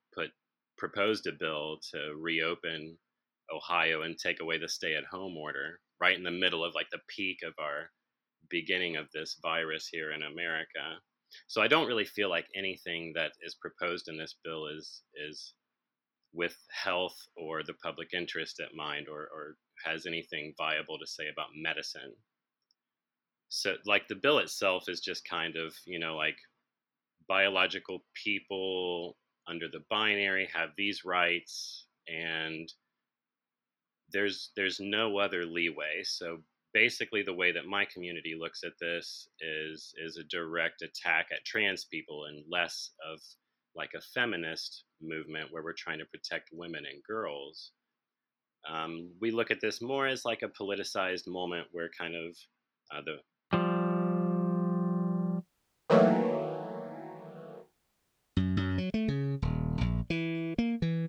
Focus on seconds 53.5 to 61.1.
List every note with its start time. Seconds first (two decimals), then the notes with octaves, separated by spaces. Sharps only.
53.53 F3 G3
55.90 D#3 E3 F#3 A3 A#3
58.37 F#2
58.57 F#2
58.78 F#3
58.94 A3
59.08 C#3
59.42 D#1
59.81 A#1
60.10 E3
60.58 A#3
60.82 E3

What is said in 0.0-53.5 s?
put proposed a bill to reopen Ohio and take away the stay at home order right in the middle of like the peak of our beginning of this virus here in America. So I don't really feel like anything that is proposed in this bill is is with health or the public interest at mind or, or has anything viable to say about medicine. So like the bill itself is just kind of, you know, like biological people under the binary have these rights and there's there's no other leeway so basically the way that my community looks at this is is a direct attack at trans people and less of like a feminist movement where we're trying to protect women and girls um, we look at this more as like a politicized moment where kind of uh, the